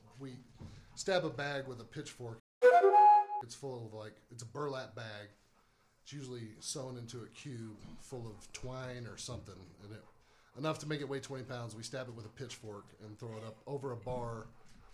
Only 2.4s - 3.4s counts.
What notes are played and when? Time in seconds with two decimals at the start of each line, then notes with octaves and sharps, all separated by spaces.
2.63 B4
2.72 F5
2.82 G4
2.92 G#5